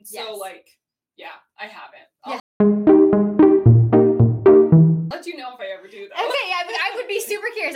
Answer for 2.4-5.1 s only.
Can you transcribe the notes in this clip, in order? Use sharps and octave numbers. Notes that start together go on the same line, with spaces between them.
G#3
D#4 G4
G#3
D#4 G4
A#2
A#3 D#4 G4
A#2
A#3 D#4 G4
E3